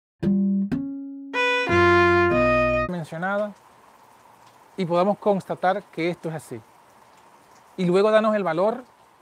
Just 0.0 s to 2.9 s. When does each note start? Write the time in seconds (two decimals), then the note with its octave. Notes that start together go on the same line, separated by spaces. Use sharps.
0.23 G3 F4
0.72 C#4
1.35 B4
1.69 F#2 F4
2.31 B1 D#5